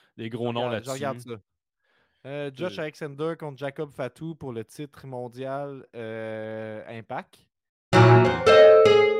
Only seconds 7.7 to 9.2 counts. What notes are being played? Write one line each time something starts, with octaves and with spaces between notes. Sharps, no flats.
A#2 E3 F#3
E2 C4
A4 C5 D#5
G#4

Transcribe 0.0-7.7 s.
des gros noms Regarde, là-dessus. Je regarde ça. Euh, Josh Euh. Alexander contre Jacob Fatou pour le titre mondial euh, Impact.